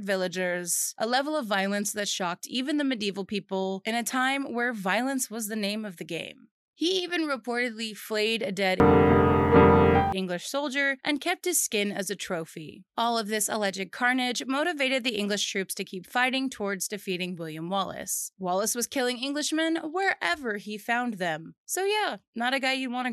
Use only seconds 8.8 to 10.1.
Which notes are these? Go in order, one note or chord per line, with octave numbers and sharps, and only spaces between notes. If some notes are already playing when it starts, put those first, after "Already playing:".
Already playing: F1 F2 D3 G3 A#3
F1
F2 D3 G3 A#3
G5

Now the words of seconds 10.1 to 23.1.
English soldier and kept his skin as a trophy. All of this alleged carnage motivated the English troops to keep fighting towards defeating William Wallace. Wallace was killing Englishmen wherever he found them. So, yeah, not a guy you'd want to